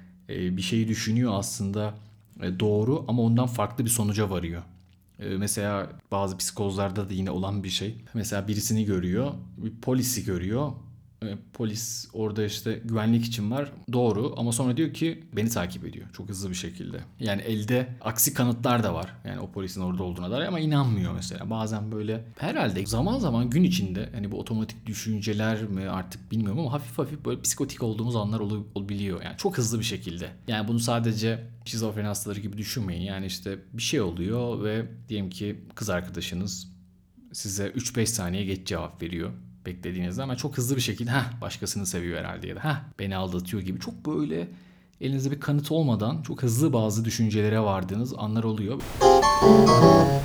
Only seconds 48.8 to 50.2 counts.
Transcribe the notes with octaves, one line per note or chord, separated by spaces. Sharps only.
C4 F4 G4 G#4 C5
D5 A5 C6 C#6
C#2 C#3 G3 A3
B1 A#2 D#4 E5 C#6 D#6
E2 G2 E3 G3 C#4
C#3